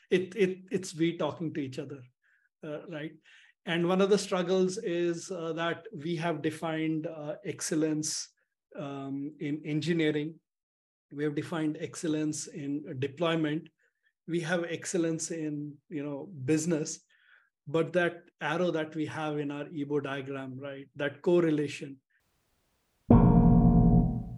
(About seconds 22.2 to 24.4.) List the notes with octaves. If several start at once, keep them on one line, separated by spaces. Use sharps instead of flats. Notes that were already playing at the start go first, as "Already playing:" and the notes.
E1 A#1 C#3 A#3